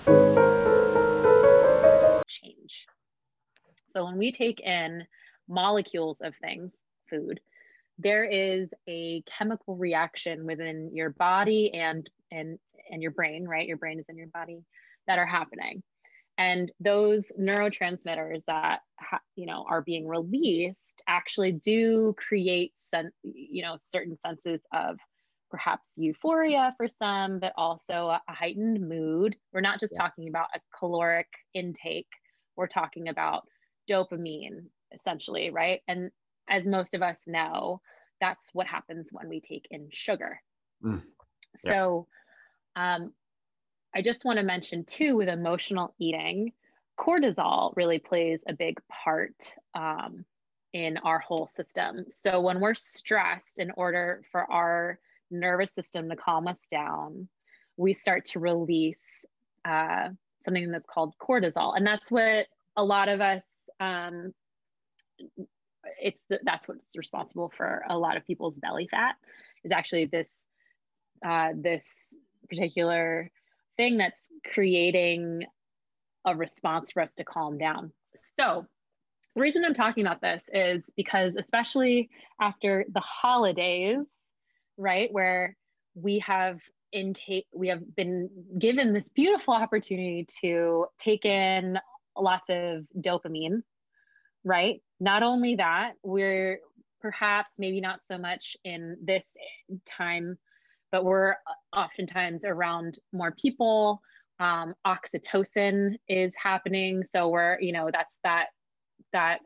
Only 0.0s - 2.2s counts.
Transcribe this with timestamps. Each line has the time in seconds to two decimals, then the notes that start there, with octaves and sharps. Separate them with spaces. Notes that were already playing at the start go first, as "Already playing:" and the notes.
0.07 G#2 D#3 G#3 C4 B4 C#5
0.37 A#4 C5
0.66 A4 B4
0.95 A#4
1.24 A4 B4
1.43 B4 C#5
1.63 C5 D5
1.83 C#5 D#5
2.03 D#5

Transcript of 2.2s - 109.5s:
change. So when we take in molecules of things, food, there is a chemical reaction within your body and and and your brain, right? Your brain is in your body that are happening and those neurotransmitters that ha- you know are being released actually do create sen- you know certain senses of perhaps euphoria for some but also a, heightened mood we're not just yeah. talking about a caloric intake we're talking about dopamine essentially right and as most of us know that's what happens when we take in sugar mm. so um, I just want to mention too with emotional eating, cortisol really plays a big part um, in our whole system. So when we're stressed, in order for our nervous system to calm us down, we start to release uh, something that's called cortisol, and that's what a lot of us. Um, it's the, that's what's responsible for a lot of people's belly fat. Is actually this uh, this particular thing that's creating a response for us to calm down. So, the reason I'm talking about this is because, especially after the holidays, right, where we have intake, we have been given this beautiful opportunity to take in lots of dopamine, right? Not only that, we're perhaps maybe not so much in this time but we're oftentimes around more people. Um, oxytocin is happening, so we're you know that's that that